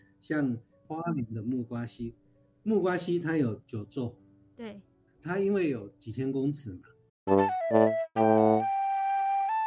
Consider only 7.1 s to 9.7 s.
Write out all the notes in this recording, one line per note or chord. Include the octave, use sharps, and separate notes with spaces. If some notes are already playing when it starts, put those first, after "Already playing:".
G2 A5
A5
F#5
E5
A2 D5
E5
A2 G5
F#5
G5
A5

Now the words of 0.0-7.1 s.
像花莲的木瓜溪，木瓜溪它有九座，对，它因为有几千公尺嘛，